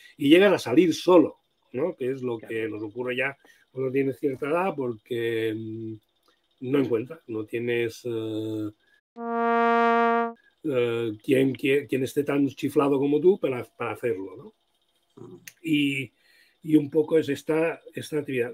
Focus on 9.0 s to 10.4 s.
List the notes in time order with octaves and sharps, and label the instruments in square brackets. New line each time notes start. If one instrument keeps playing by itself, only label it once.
[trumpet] A#3